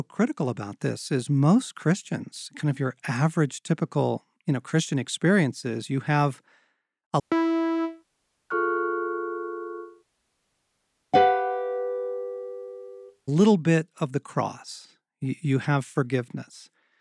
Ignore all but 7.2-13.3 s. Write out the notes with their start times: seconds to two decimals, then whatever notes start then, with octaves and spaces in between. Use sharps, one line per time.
7.32 E4
8.50 F4 G#4 A4 C#6 F6 F#6
11.14 G4 B4 F5 F#5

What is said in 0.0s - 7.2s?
critical about this is most Christians, kind of your average, typical, you know, Christian experiences, you have a